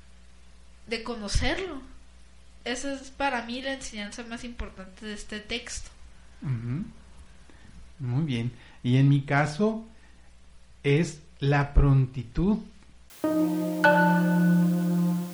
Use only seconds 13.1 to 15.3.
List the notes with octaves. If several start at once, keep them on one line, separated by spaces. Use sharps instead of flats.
F3 D#4
D5 A5 F#6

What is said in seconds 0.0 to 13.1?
de conocerlo. Esa es para mí la enseñanza más importante de este texto. Muy bien. Y en mi caso es la prontitud